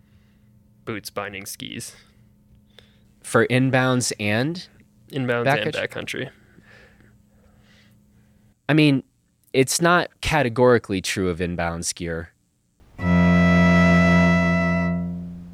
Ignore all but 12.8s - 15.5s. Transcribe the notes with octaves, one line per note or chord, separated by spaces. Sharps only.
F2 E5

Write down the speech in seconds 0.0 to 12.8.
Boots, binding, skis for inbounds and inbounds back and backcountry. I mean, it's not categorically true of inbounds gear,